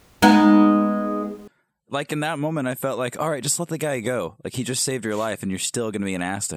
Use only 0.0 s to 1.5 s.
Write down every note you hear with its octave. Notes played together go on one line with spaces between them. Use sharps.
G#3 B3 D#4